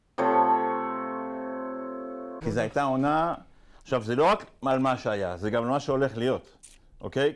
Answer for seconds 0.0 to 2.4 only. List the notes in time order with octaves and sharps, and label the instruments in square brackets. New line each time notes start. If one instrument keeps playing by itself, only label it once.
[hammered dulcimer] C3 F3 A3 C#5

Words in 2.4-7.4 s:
כי זו הייתה עונה... עכשיו, זה לא רק על מה שהיה, זה גם על מה שהולך להיות, אוקיי?